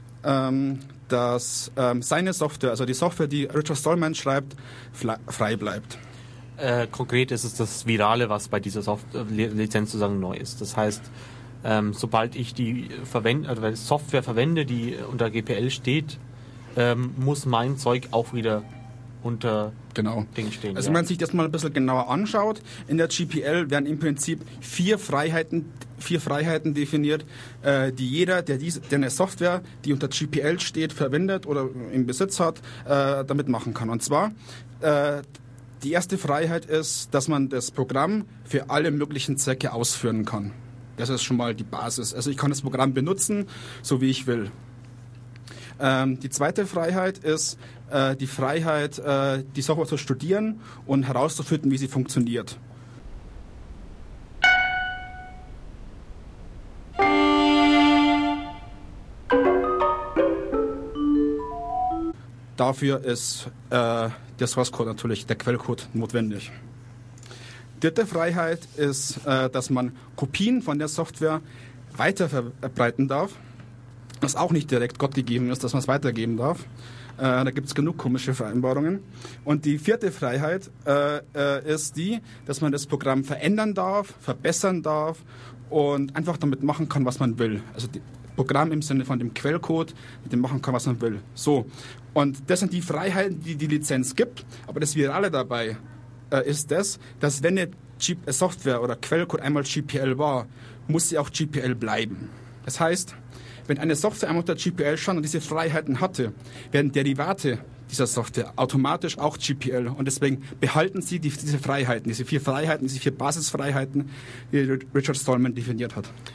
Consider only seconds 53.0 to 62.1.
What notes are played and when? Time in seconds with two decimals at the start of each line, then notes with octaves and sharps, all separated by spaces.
54.44 F#5
56.99 D4 G4 F5 C7
59.30 C#4 B4 B5 G6
59.45 F#4 D5 F5
59.64 D#6
59.80 D5 A#5 C#6 D#6
60.16 E4 G4 C5 C#5
60.52 C#4 A4
60.95 D4
61.15 A4
61.39 B5
61.51 F5
61.69 F#5
61.91 E4